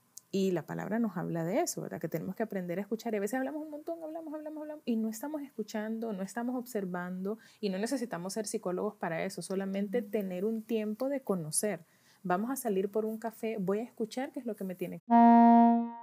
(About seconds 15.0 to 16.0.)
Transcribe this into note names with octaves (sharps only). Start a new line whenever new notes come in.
A#3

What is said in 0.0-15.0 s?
Y la palabra nos habla de eso, ¿verdad? Que tenemos que aprender a escuchar. Y a veces hablamos un montón, hablamos, hablamos, hablamos, y no estamos escuchando, no estamos observando, y no necesitamos ser psicólogos para eso, solamente tener un tiempo de conocer. Vamos a salir por un café, voy a escuchar qué es lo que me tiene